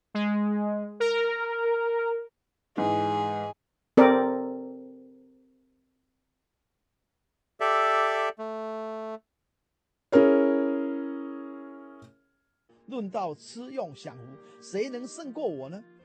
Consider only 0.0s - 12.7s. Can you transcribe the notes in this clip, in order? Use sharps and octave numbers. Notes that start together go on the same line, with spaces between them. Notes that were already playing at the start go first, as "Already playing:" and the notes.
G#3
A#4
G#2 E3 G#4
C4 A4 A#4 D5
G4 A4 D5 E5
A3
C#4 E4 G#4 A#4 C#5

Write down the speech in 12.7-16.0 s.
论到吃用享福，谁能胜过我呢？